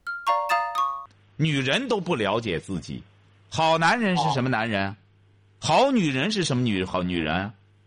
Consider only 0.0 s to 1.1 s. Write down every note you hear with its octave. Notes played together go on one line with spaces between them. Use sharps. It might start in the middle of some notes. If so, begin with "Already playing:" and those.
F6
D5 F5 A#5 C#6
F5 A#5 D#6 A6 E7
C#6 D#6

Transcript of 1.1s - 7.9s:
女人都不了解自己。好男人是什么男人？好女人是什么女好女人？